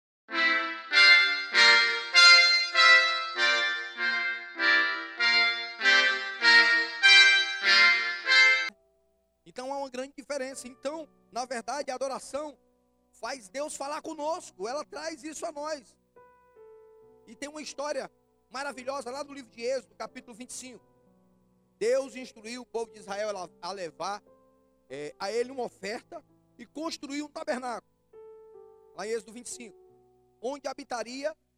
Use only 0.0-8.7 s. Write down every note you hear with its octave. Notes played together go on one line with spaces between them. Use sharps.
A3 C4 E4
D4 G4 C5 F5
G3 A#3 F4 A#4 D5
F4 C5 F5
F4 C5 E5
C4 F4 A#4 D5 G5
A#3 F4 C5 G5
C4 E4 G4 A#4 D5
A#3 F4 A#4 F5
A3 C4 G4 D5
A#3 E4 A#4
E4 G4 C5 G5
G3 A#3 F4
E4 A4 C5 G5